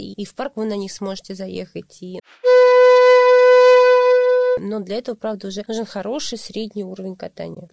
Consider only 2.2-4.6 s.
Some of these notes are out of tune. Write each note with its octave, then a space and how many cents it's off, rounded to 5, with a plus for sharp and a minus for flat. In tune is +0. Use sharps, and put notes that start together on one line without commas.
B4 +20